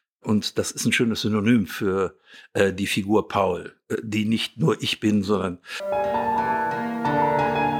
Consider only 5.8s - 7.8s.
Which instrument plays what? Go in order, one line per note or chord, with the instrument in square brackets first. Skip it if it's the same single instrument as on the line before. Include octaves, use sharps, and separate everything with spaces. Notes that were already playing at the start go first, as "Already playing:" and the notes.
Already playing: [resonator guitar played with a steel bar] G3
[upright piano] G#5
[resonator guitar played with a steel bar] A#3
[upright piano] A5
[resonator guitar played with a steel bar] E3 [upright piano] A5
[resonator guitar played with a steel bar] A#3
[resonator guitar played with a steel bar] D3 [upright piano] A5
[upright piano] A#5
[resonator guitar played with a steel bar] A#3 [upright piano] G#5
[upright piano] G#5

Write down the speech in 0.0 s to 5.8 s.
Und das ist ein schönes Synonym für äh, die Figur Paul, äh, die nicht nur ich bin, sondern